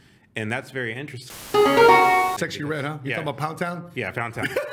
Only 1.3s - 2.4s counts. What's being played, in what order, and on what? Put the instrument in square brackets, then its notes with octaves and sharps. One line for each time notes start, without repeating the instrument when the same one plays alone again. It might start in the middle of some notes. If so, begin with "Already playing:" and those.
[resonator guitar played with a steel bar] G#4
C#4
A#4
F#4